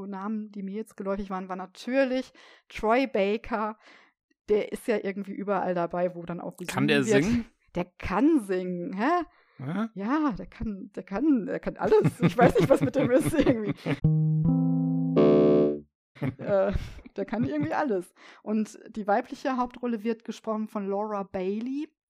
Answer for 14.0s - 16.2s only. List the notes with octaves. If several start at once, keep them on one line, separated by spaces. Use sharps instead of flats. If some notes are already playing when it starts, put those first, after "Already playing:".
D#3
E3 C4
D2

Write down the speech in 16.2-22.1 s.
äh, der kann irgendwie alles. Und die weibliche Hauptrolle wird gesprochen von Laura Bailey.